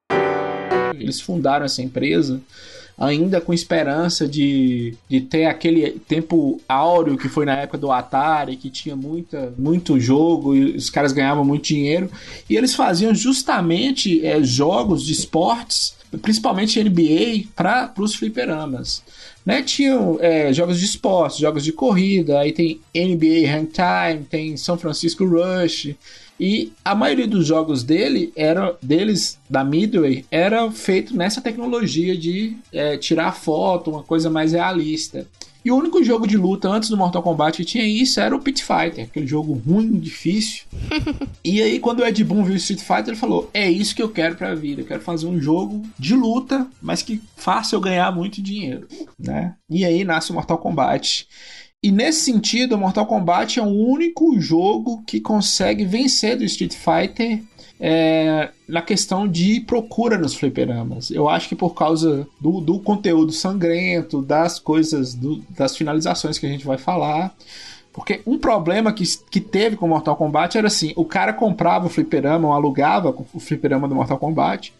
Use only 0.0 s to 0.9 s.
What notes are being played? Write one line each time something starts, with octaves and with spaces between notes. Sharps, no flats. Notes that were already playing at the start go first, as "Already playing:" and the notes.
F#2 D3 F#3 B3 G4
B2 F#3 B3 F#4